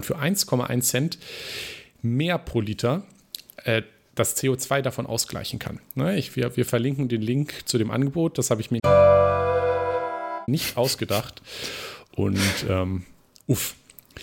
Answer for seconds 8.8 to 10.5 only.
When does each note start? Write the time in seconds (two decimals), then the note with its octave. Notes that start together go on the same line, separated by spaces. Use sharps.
8.84 F#1 G3 E4 B4 D5 F5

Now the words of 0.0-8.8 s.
für 1,1 Cent mehr pro Liter äh, das CO2 davon ausgleichen kann. Ne, ich, wir, wir verlinken den Link zu dem Angebot. Das habe ich mir